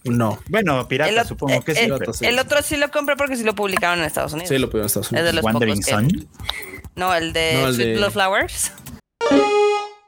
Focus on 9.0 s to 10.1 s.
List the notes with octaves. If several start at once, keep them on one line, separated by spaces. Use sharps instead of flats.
A#4
D5
C#4
G#4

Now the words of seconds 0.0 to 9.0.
No. Bueno, pirata, supongo que sí. El, otro sí lo compré porque sí lo publicaron en Estados Unidos. Sí, lo publicaron en Estados Unidos. Es de los Wandering Sun. No, el de Sweet Blue Flowers.